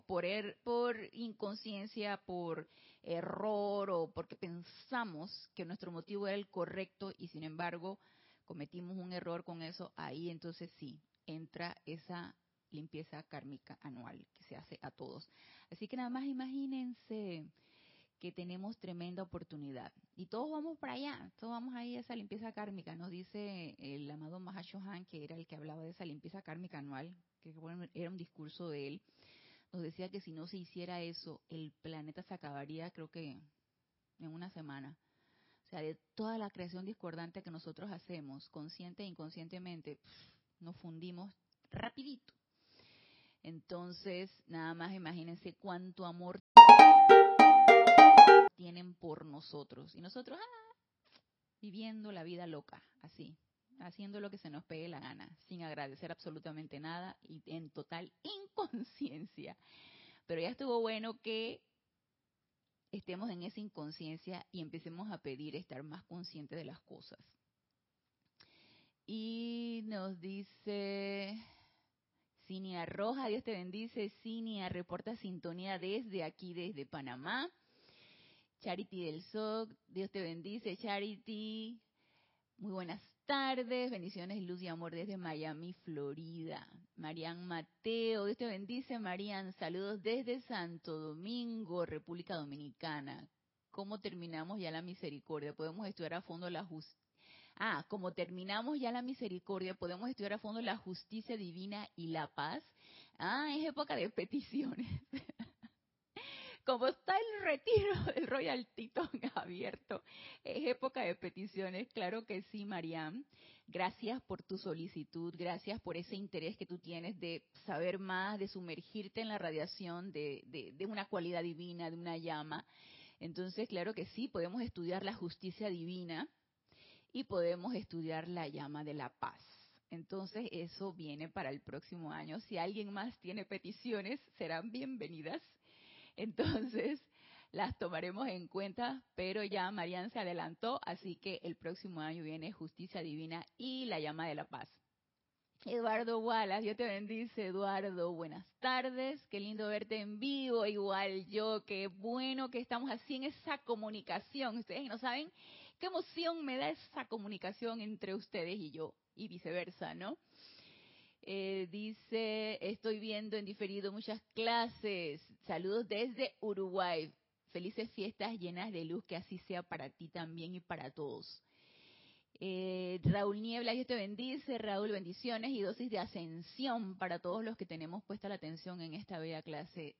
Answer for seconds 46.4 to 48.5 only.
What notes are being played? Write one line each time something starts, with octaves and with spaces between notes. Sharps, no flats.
A#5
G#5
D#4 G5
G4 A#4
D#4 G5
G4 A#4 F5
F5
D#4 G5
G#5
G4 A#4